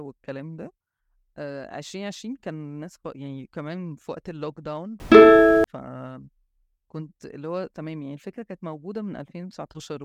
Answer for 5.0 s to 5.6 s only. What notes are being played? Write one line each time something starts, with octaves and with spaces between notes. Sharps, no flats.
E4 A4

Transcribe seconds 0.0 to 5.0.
والكلام ده. عشرين عشرين كان الناس يعني كمان في وقت down